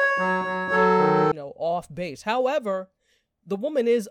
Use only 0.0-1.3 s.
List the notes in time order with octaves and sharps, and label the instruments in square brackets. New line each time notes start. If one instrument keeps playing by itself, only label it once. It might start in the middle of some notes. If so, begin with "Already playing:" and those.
Already playing: [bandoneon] C#5
F#3
F#3
F#3 A4
D#3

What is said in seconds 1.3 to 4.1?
know, off base. However, the woman is